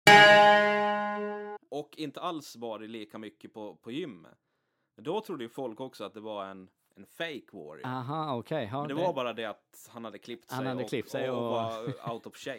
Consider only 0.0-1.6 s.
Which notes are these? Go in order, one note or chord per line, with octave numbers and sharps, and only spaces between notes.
G#3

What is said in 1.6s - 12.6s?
Och inte alls varit lika mycket på, på gymmet. Då trodde ju folk också att det var en, en fake warrior. Aha, okej. Ja, Men det var bara det att han hade klippt sig, Han hade och, klippt sig och, och- var out of shape.